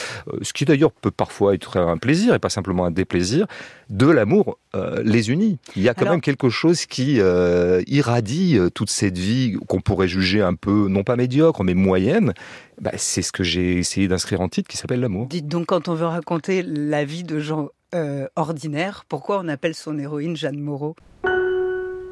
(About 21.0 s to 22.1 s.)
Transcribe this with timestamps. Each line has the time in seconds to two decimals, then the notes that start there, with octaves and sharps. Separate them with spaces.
21.24 F#4 F#6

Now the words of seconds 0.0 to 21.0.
euh, ce qui d'ailleurs peut parfois être un plaisir et pas simplement un déplaisir. De l'amour euh, les unit. Il y a quand même quelque chose qui euh, irradie toute cette vie qu'on pourrait juger un peu non pas médiocre mais moyenne. Bah, c'est ce que j'ai essayé d'inscrire en titre qui s'appelle l'amour. Dites donc quand on veut raconter la vie de gens ordinaires, pourquoi on appelle son héroïne Jeanne Moreau?